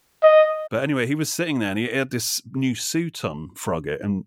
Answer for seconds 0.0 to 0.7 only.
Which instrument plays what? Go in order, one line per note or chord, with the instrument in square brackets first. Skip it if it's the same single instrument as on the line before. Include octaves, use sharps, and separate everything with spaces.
[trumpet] D#5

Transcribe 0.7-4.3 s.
But anyway, he was sitting there and he had this new suit on, Froggatt, and